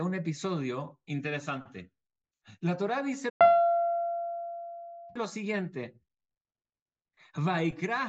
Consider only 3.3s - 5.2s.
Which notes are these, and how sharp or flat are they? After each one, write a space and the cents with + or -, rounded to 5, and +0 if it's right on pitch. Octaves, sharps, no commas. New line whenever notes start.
F5 -35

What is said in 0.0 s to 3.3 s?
a un episodio interesante. La Torá dice